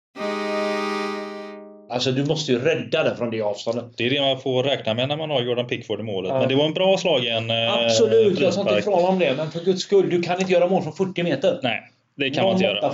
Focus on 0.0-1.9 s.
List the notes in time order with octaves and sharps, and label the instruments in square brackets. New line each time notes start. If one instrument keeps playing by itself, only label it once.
[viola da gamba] G#3 D#4 G4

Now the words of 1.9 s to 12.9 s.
Alltså du måste ju rädda den från det avståndet. Det är det man får räkna med när man har Jordan Pickford i målet. Ja. Men det var en bra slagen eh, Absolut, jag sa inte frispark. ifrån om det. Men för guds skull, du kan inte göra mål från 40 meter. Nej, det kan man inte Någon göra.